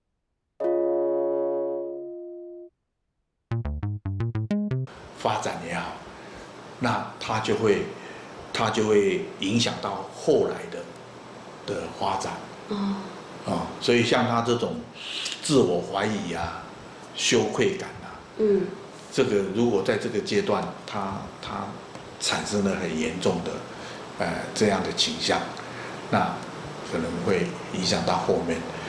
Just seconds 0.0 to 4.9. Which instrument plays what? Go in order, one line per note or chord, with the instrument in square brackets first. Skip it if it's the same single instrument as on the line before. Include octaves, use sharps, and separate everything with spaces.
[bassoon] C#3 [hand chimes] F4 D#5
[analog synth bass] A#2
D2
G#2
G2
A#2
A2
G#3
C3